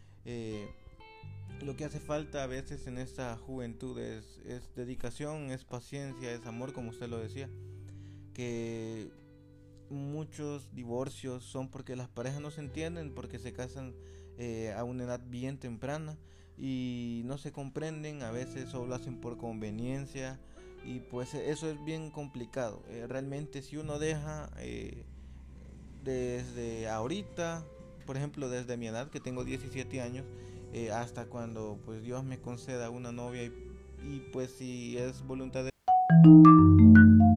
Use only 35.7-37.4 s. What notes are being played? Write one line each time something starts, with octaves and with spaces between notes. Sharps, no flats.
F#5
E3
D#4
D6
F#2
A3
F#6
F5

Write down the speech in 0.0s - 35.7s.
eh, lo que hace falta a veces en esta juventud es, es, dedicación, es paciencia, es amor, como usted lo decía. Que muchos divorcios son porque las parejas no se entienden, porque se casan eh, a una edad bien temprana y no se comprenden, a veces solo lo hacen por conveniencia y pues eso es bien complicado. Eh, realmente si uno deja eh, desde ahorita, por ejemplo desde mi edad que tengo 17 años, eh, hasta cuando pues Dios me conceda una novia y, pues si es voluntad de